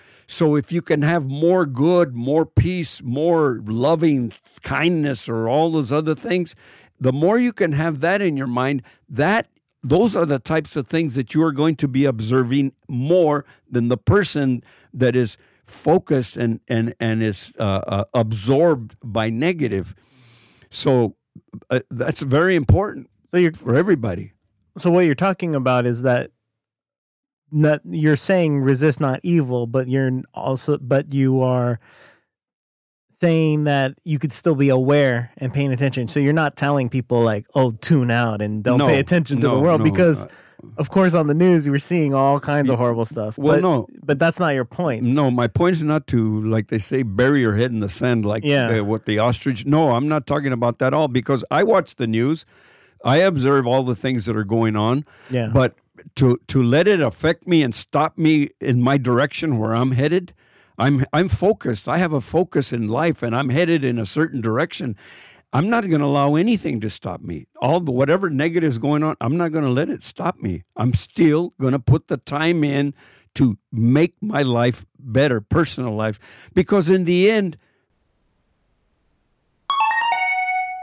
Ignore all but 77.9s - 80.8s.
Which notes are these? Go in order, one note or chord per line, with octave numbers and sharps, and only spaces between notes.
C#6
A5
A#6
A#5
F#5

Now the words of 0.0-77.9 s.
So if you can have more good, more peace, more loving kindness or all those other things, the more you can have that in your mind, that those are the types of things that you are going to be observing more than the person that is focused and and and is uh, uh, absorbed by negative. So uh, that's very important So you're for everybody. so what you're talking about is that not you're saying resist not evil, but you're also but you are saying that you could still be aware and paying attention. So you're not telling people like, "Oh, tune out and don't No, pay attention to the world," no, because, uh, of course, on the news you were seeing all kinds of horrible stuff. Well, but, no. but that's not your point. No, my point is not to, like they say, bury your head in the sand like Yeah. uh, what the ostrich. No, I'm not talking about that at all because I watch the news. I observe all the things that are going on. Yeah. But to to let it affect me and stop me in my direction where I'm headed, I'm I'm focused. I have a focus in life and I'm headed in a certain direction. I'm not going to allow anything to stop me. All the whatever negative is going on, I'm not going to let it stop me. I'm still going to put the time in to make my life better, personal life, because in the end,